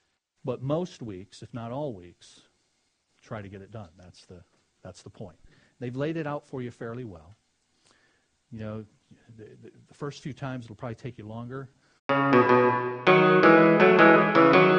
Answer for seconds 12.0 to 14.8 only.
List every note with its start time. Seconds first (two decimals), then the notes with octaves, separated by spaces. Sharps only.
12.09 C#3
12.33 B2
12.49 B2
13.07 D#3 F#3
13.43 E3 G#3
13.80 F#3 A3
13.99 E3 G#3
14.35 C#3 E3
14.53 D#3 F#3